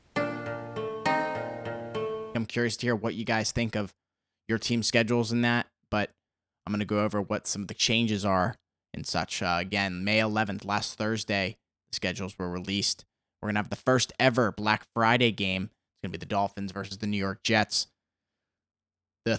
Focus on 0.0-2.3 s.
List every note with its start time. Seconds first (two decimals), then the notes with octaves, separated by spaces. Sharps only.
0.16 A#2 D4
0.46 A#2
0.76 A3
1.06 C4 D#4
1.35 A#2
1.65 A#2
1.95 A3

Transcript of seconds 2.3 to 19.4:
I'm curious to hear what you guys think of your team schedules in that, but I'm going to go over what some of the changes are and such. Uh, again, May 11th, last Thursday, the schedules were released. We're going to have the first ever Black Friday game. It's going to be the Dolphins versus the New York Jets. The